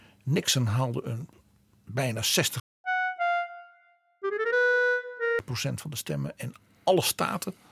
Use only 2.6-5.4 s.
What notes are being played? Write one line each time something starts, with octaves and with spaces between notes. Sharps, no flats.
F#5
F5
G4
G#4
A4
A#4
B4
A#4